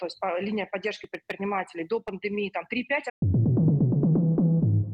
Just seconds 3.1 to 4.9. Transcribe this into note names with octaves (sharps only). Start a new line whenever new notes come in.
F#2
A2
B2
D#3
C#3
B2
C#3
D#3
E3
E3
G#2